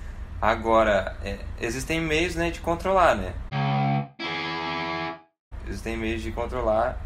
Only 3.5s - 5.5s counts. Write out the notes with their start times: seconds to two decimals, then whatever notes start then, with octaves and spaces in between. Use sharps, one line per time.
3.52 C#2
4.20 E4 G#4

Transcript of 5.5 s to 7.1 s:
Existem meios de controlar.